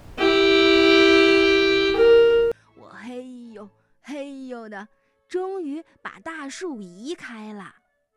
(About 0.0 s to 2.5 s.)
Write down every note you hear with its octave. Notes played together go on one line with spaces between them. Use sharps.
E4 G4
A#4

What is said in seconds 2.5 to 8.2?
我嘿呦嘿呦的，终于把大树移开了。